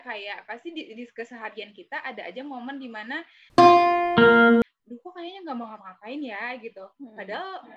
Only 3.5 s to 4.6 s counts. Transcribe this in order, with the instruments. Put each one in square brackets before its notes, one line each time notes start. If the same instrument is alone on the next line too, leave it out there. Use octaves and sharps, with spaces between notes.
[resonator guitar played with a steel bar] F4
[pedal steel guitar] A#3 [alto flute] A#4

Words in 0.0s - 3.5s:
Kayak pasti di, di keseharian kita ada aja momen di mana